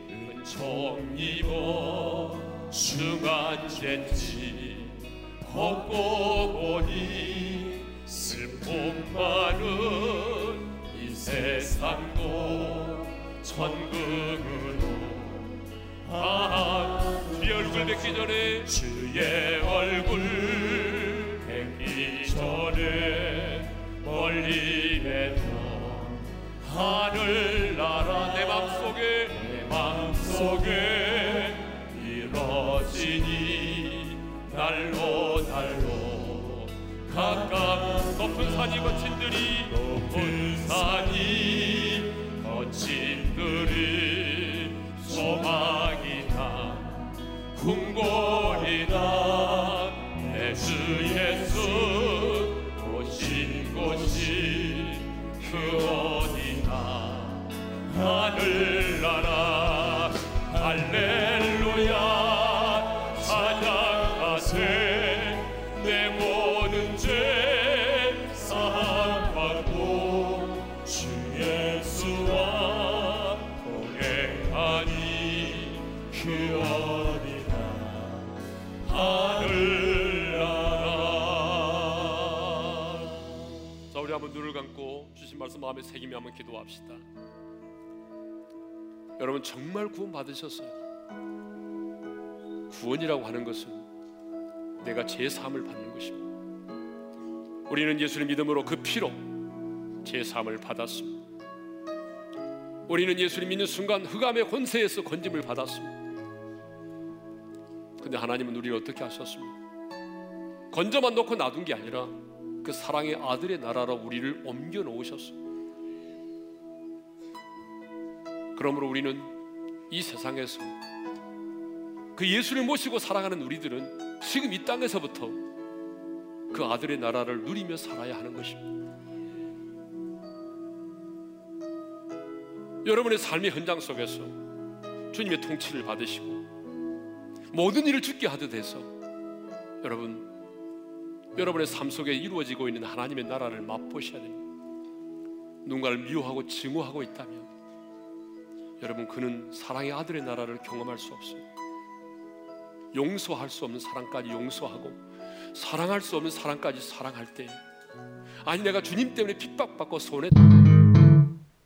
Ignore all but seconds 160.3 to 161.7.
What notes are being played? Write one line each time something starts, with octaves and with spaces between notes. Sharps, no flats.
D#3
G#2 D3 E3
D3 E3
G#2 D#3
D3 E3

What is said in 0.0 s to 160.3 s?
은총 입어 중한제쯤 복고보니 슬픔 많은 이 세상도 천국으로 아 주의 얼굴 뵙기 전에 주의 얼굴 뵙기 전에 멀리 뵙던 하늘나라 내 맘속에 내 맘속에 이뤄지니 날로 날로. 가까운 높은 산이 거친 들이 높은 산이 거친 들이 소망이다 궁궐이다 내주 예수 오신 곳이 그 어디나 하늘나라. 할렐루야 감고 주신 말씀 마음에 새기며 한번 기도합시다. 여러분 정말 구원 받으셨어요. 구원이라고 하는 것은 내가 제 사함을 받는 것입니다. 우리는 예수를 믿음으로 그 피로 제 사함을 받았습니다. 우리는 예수를 믿는 순간 흑암의 권세에서 건짐을 받았습니다. 근데 하나님은 우리를 어떻게 하셨습니까? 건져만 놓고 놔둔 게 아니라 그 사랑의 아들의 나라로 우리를 옮겨 놓으셨습니다. 그러므로 우리는 이 세상에서 그 예수를 모시고 살아가는 우리들은 지금 이 땅에서부터 그 아들의 나라를 누리며 살아야 하는 것입니다. 여러분의 삶의 현장 속에서 주님의 통치를 받으시고 모든 일을 죽게 하듯 해서 여러분 여러분의 삶 속에 이루어지고 있는 하나님의 나라를 맛보셔야 됩니다. 누군가를 미워하고 증오하고 있다면 여러분 그는 사랑의 아들의 나라를 경험할 수 없어요. 용서할 수 없는 사랑까지 용서하고 사랑할 수 없는 사랑까지 사랑할 때 아니 내가 주님 때문에 핍박받고 손해